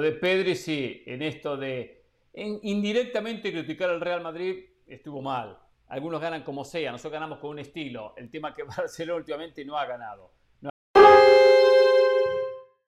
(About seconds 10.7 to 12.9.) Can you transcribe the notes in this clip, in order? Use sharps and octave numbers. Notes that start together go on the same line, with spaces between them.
G4 G#4 C5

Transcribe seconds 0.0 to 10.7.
de Pedri, sí, en esto de indirectamente criticar al Real Madrid estuvo mal. Algunos ganan como sea, nosotros ganamos con un estilo. El tema que Barcelona últimamente no ha ganado. No